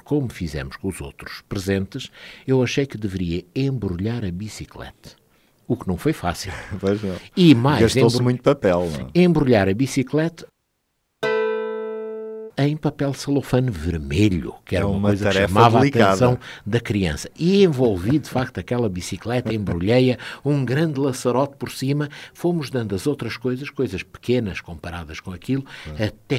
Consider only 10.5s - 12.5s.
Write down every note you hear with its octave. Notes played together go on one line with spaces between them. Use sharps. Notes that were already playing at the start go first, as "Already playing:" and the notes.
A3 B4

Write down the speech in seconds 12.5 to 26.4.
em papel celofane vermelho, que era É uma, uma coisa que chamava delicada. a atenção da criança. E envolvi, de facto, aquela bicicleta, embrulhei-a, um grande laçarote por cima, fomos dando as outras coisas, coisas pequenas comparadas com aquilo, até